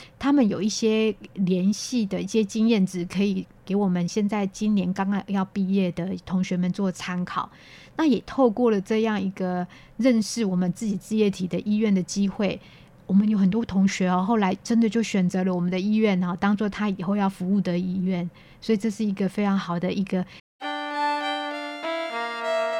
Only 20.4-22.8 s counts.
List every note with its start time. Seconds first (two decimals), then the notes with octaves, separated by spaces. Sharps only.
20.61 D4 G5
20.92 A5
21.22 G5
21.52 F5
21.82 E4
22.12 A#3
22.42 E5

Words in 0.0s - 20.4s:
他们有一些联系的一些经验值，可以给我们现在今年刚刚要毕业的同学们做参考。那也透过了这样一个认识我们自己置业体的医院的机会。我们有很多同学哦，后来真的就选择了我们的医院哈，当做他以后要服务的医院，所以这是一个非常好的一个